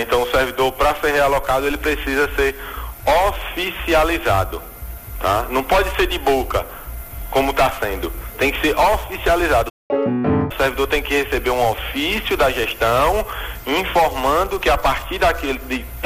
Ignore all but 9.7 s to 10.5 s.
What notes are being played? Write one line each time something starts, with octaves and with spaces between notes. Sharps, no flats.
C#4 G#4 A4
B2
F2 G#2 D3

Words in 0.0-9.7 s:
Então o servidor, para ser realocado, ele precisa ser oficializado. Tá? Não pode ser de boca, como está sendo tem que ser oficializado.